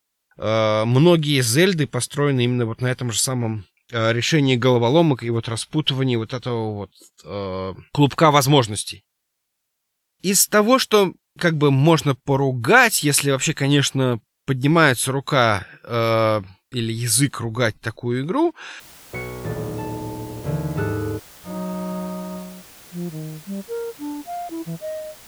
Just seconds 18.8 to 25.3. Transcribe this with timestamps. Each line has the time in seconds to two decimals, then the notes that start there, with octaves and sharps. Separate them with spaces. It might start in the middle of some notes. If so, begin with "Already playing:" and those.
19.13 B1 B2 B3 C#6 C#7
19.44 D#1 A1 A6
19.78 A5
20.44 D#2 D3 E3
20.76 G#2 G3 A4 D#6 F#6
21.46 F#3 D#4
22.92 F3
23.11 D#3
23.47 G3
23.68 A#4
23.99 D4
24.26 F5
24.50 E4
24.66 E3
24.81 D#5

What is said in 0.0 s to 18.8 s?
э, многие Зельды построены именно вот на этом же самом э, решении головоломок и вот распутывании вот этого вот э, клубка возможностей. Из того, что как бы можно поругать, если вообще, конечно, поднимается рука э, или язык ругать такую игру,